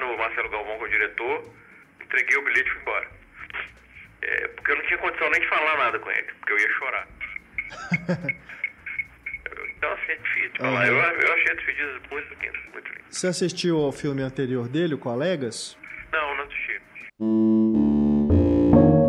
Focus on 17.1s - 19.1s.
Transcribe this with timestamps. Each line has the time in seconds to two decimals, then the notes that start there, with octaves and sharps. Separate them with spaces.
17.20 A2
17.74 D2
18.30 A#1 F2
18.73 D#3 A#3 C#5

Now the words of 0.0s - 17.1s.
no Marcelo Galvão com o diretor, entreguei o bilhete e fui embora. É, porque eu não tinha condição nem de falar nada com ele, porque eu ia chorar. Então, assim, é difícil de falar. Eu, eu achei a despedida muito linda, muito linda. Você assistiu ao filme anterior dele, o Colegas? Não, não assisti.